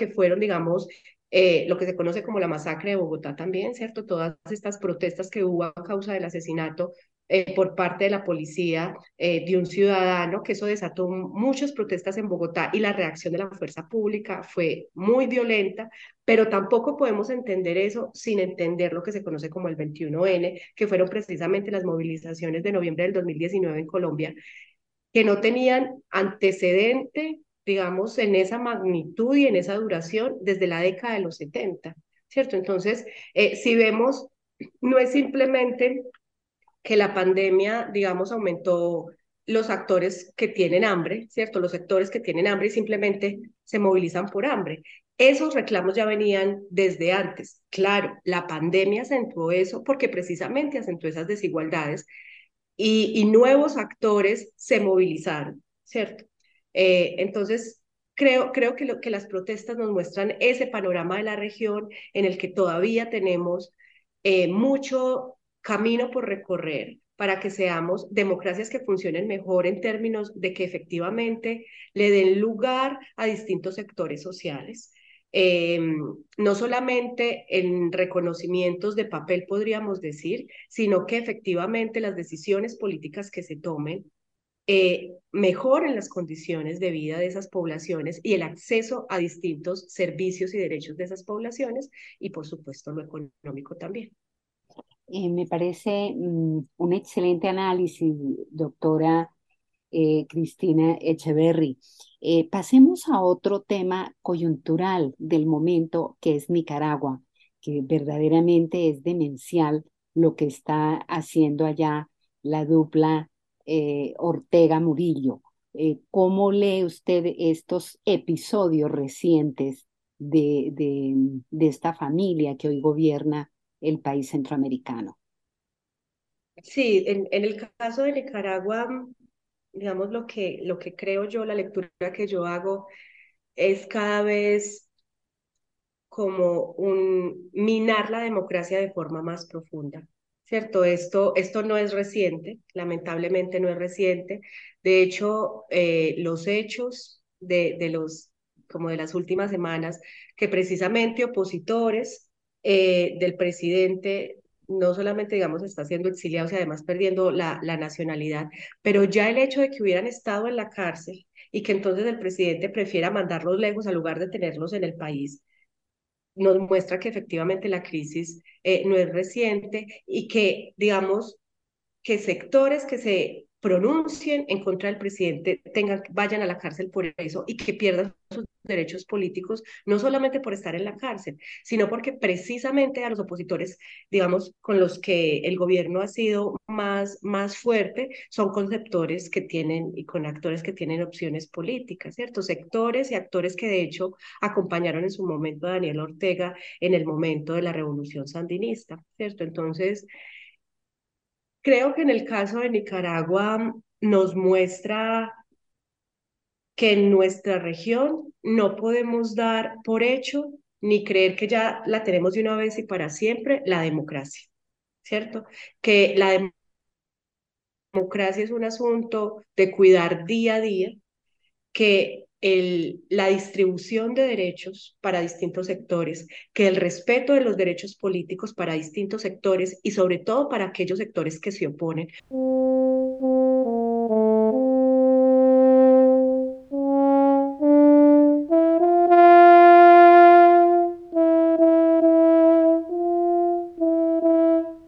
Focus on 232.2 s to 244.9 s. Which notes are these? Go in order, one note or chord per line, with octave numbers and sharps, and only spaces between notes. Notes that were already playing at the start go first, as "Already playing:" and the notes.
C4
C4
A#3
A3
C4
C#4
D4
E4
F4
F4
E4
E4
E4
F4
E4
E4